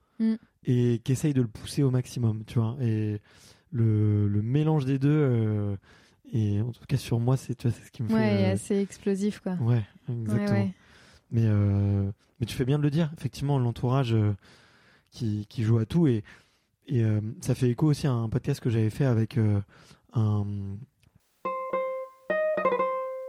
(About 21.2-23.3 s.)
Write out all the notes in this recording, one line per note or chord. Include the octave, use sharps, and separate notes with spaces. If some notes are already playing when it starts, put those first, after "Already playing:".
C5
C5
D#5
D#5
C5
B4
C5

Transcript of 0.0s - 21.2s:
Mm. et qui essayent de le pousser au maximum, tu vois. Et le, le mélange des deux, euh, et en tout cas sur moi, c'est, tu vois, c'est ce qui me Ouais, fait. euh, assez explosif quoi. Ouais, exactement. Ouais, ouais. Mais euh, mais tu fais bien de le dire. Effectivement, l'entourage euh, qui qui joue à tout et et euh, ça fait écho aussi à un podcast que j'avais fait avec euh, un